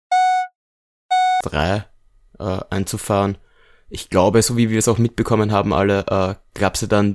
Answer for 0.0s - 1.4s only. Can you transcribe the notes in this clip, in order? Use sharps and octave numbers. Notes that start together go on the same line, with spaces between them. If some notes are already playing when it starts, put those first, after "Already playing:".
F#5
F#5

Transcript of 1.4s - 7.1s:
drei äh, einzufahren. Ich glaube, so wie wir es auch mitbekommen haben, alle, äh, gab es ja dann